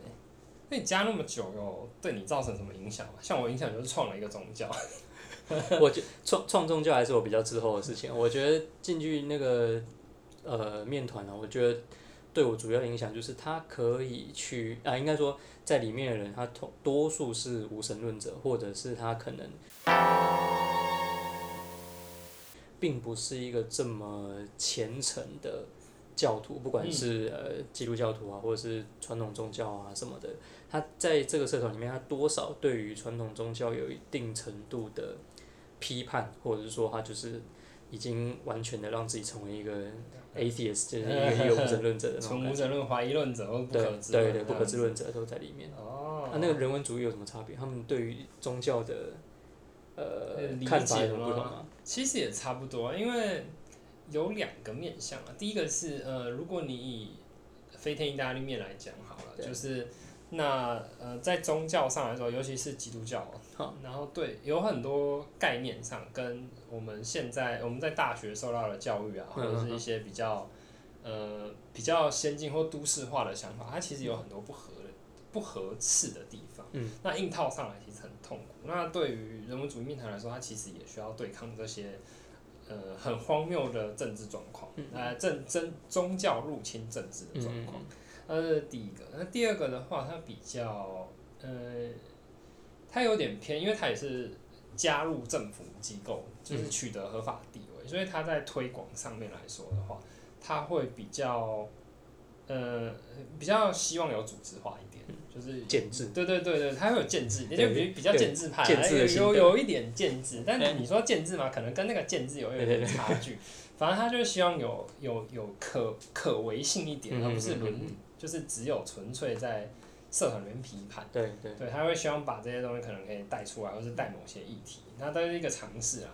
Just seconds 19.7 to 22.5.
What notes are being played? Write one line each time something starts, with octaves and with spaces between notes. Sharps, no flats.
F2 E3 G4 A4 C#5 A#5